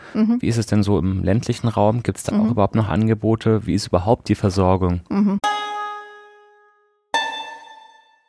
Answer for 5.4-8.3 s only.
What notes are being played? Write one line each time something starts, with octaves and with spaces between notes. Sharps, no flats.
G#4
A5